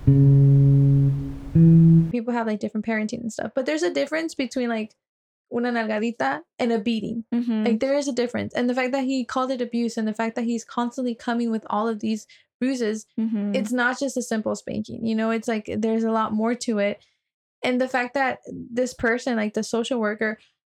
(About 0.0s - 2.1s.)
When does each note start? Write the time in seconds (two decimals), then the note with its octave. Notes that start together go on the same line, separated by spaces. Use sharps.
0.07 C#3
1.55 E3